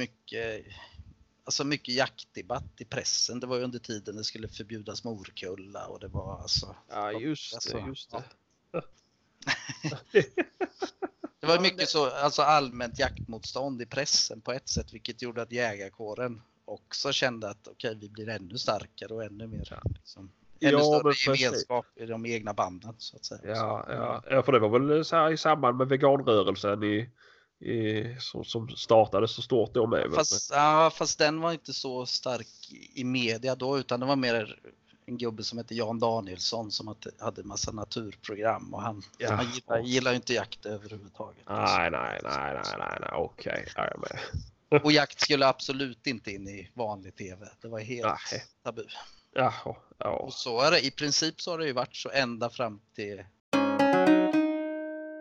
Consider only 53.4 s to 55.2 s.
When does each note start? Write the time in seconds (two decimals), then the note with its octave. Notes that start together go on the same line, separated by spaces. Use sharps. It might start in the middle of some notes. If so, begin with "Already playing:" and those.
53.53 G#2 C#4
53.79 C#4
53.93 F#3
54.07 D#4
54.33 D#4